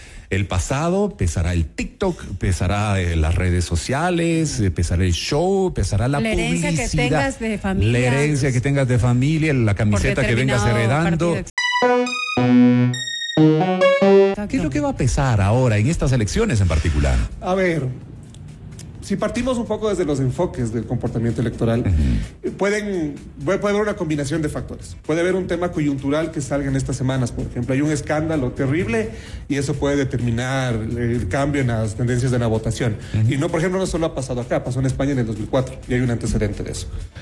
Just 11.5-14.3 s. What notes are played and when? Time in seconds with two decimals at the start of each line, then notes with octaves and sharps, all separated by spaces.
11.58 B5
11.82 B3
12.06 D#6
12.37 B2
12.94 A#6
13.37 D#3
13.60 F#3
13.81 C#5
14.02 G3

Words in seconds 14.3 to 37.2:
¿Qué es lo que va a pesar ahora en estas elecciones en particular? A ver, si partimos un poco desde los enfoques del comportamiento electoral, pueden, puede, haber una combinación de factores. Puede haber un tema coyuntural que salga en estas semanas, por ejemplo. Hay un escándalo terrible y eso puede determinar el cambio en las tendencias de la votación. Y no, por ejemplo, no solo ha pasado acá, pasó en España en el 2004 y hay un antecedente de eso.